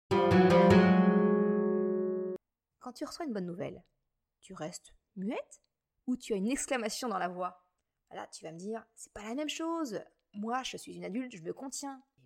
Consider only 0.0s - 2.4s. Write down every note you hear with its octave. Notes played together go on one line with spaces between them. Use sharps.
F3 G3
E3 F#3
F3 G3
F#3 G#3